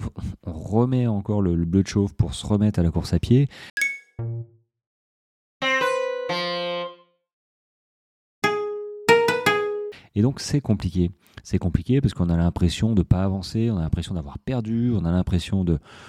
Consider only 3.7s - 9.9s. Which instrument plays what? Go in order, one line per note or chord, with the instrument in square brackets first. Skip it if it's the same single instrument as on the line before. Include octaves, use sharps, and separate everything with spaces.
[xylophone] G#6 C#7
[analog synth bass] A#2
[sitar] C4
B4
F3
[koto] G#4
A#4
B4
G#4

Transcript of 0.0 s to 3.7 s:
remet encore le, bleu de chauve pour se remettre à la course à pied.